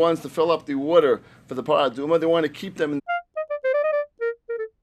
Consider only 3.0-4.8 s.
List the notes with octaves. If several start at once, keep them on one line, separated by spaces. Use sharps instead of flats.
F5
D#5
D5
C5
D5
D#5
D5
A#4
A#4
A4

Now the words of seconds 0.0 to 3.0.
ones to fill up the water for the paraduma. They want to keep them in